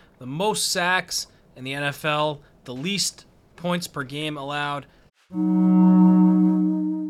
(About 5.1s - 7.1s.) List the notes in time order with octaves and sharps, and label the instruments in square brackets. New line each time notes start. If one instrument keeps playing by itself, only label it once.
[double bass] F#3 [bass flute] D#4